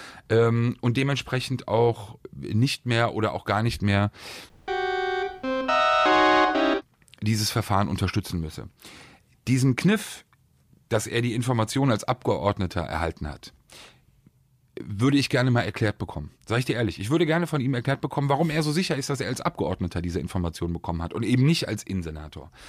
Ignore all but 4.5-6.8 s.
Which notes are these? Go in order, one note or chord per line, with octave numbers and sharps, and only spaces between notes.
F#4 G4
C4
D#5 E5 F#5 A#5 E6
D#4 F#4 C#5 F#5 G#5 C6
C#4 D#4 E4 G4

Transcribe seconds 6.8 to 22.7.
dieses Verfahren unterstützen müsse. Diesen Kniff, dass er die Information als Abgeordneter erhalten hat, würde ich gerne mal erklärt bekommen. Sag ich dir ehrlich, ich würde gerne von ihm erklärt bekommen, warum er so sicher ist, dass er als Abgeordneter diese Information bekommen hat und eben nicht als Innensenator.